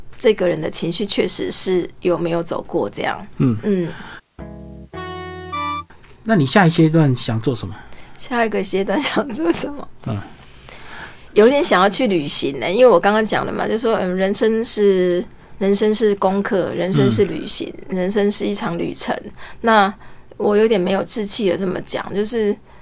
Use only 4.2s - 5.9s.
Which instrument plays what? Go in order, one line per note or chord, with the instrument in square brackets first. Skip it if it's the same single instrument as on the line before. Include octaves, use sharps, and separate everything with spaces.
[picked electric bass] C2 E3 G#3
[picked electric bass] F2 E3 [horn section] F#4
[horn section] D4 B5 [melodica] D6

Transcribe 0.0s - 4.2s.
这个人的情绪确实是有没有走过这样？嗯嗯，